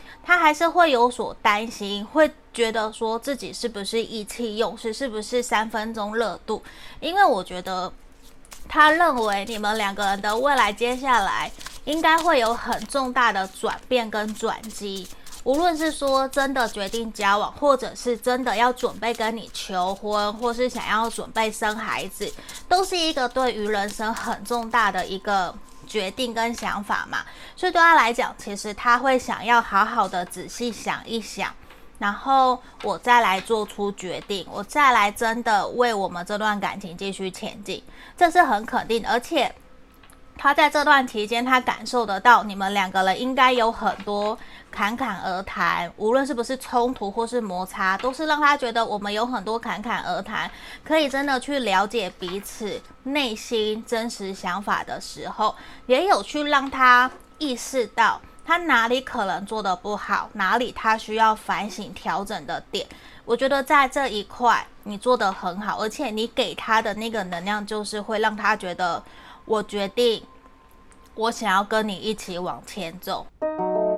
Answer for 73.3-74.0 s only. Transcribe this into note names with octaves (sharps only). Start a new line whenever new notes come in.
D#4 D#5
F#3
A3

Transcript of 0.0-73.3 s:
他还是会有所担心，会觉得说自己是不是意气用事，是不是三分钟热度？因为我觉得。他认为你们两个人的未来接下来应该会有很重大的转变跟转机，无论是说真的决定交往，或者是真的要准备跟你求婚，或是想要准备生孩子，都是一个对于人生很重大的一个决定跟想法嘛。所以对他来讲，其实他会想要好好的仔细想一想。然后我再来做出决定，我再来真的为我们这段感情继续前进，这是很肯定。而且他在这段期间，他感受得到你们两个人应该有很多侃侃而谈，无论是不是冲突或是摩擦，都是让他觉得我们有很多侃侃而谈，可以真的去了解彼此内心真实想法的时候，也有去让他意识到。他哪里可能做得不好？哪里他需要反省调整的点？我觉得在这一块你做得很好，而且你给他的那个能量就是会让他觉得，我决定，我想要跟你一起往前走。